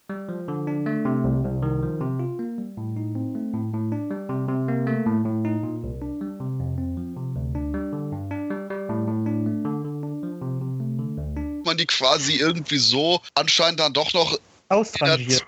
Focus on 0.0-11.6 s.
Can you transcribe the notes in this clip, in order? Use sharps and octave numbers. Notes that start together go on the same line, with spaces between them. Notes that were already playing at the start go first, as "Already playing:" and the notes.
G3
F3
D3
D4
A3
C3
C2
C2
D#3
F3
C3
F4
A#3
G3
A2
D#4
C4
A3
A2
A2
D4
G3
C3
C3
A#3
A3
A2
A2
D#4
A#2
C2
D4
G3
C3
F2
C4
F3
C3
D2
D4
G3
D3
G2
D4
G3
G3
A2
A2
D4
A3
D3
D3
D4
F3
C3
C3
A3
D3
D2
D4